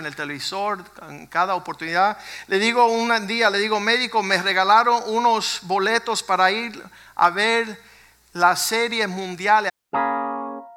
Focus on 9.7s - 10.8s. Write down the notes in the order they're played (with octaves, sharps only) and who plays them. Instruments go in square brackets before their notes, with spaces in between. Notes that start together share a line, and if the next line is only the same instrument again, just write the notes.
[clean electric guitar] A#3 C#4 G#4 [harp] F5 A#5 B5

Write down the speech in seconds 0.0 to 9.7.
en el televisor, en cada oportunidad. Le digo un día, le digo, médico, me regalaron unos boletos para ir a ver las series mundiales